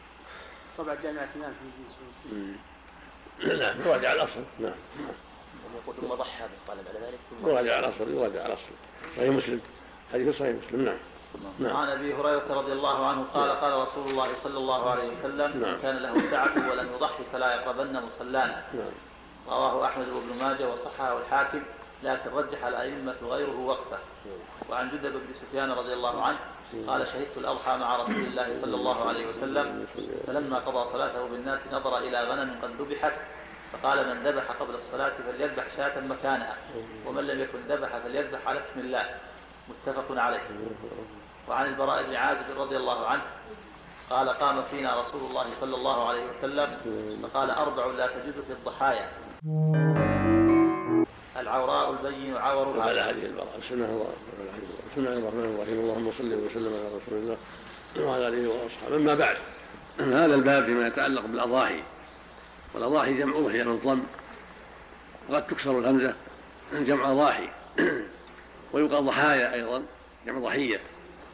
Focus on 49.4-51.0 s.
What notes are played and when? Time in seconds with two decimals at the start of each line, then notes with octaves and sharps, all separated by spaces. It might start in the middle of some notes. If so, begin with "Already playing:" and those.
49.41 D#3
49.74 C#3 D5 G6
49.96 G1 D4 C#5 D5
50.21 E4
50.48 F#4 C6 C#7
50.86 B2 E4 G#4